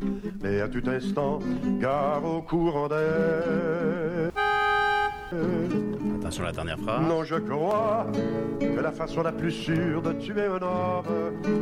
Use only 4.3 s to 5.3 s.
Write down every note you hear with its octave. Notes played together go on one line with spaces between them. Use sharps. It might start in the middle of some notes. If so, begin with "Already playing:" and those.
G#4 G5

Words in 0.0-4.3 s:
Mais à tout instant, gare au courant d'air.